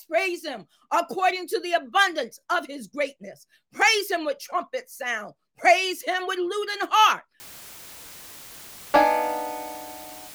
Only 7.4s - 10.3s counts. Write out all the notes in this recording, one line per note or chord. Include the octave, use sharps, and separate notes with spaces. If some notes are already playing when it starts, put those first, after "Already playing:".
B3 D4 D#4 F5 G#5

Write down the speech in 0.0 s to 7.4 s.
Praise him according to the abundance of his greatness. Praise him with trumpet sound. Praise him with lute and harp.